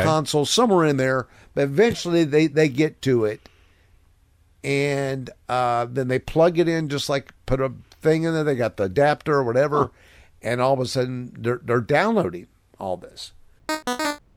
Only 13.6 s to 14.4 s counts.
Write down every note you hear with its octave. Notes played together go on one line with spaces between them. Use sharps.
D#4
B3
D#4
D4